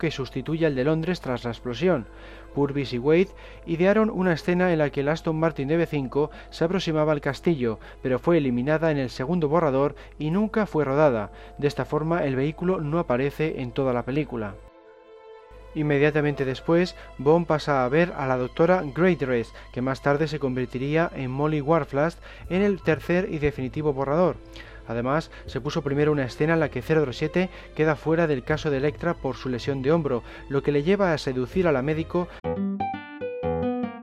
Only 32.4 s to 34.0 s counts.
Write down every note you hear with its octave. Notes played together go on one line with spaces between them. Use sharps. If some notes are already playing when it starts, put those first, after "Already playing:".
E2
G3
G5
D4
B4
E2
B3
A#3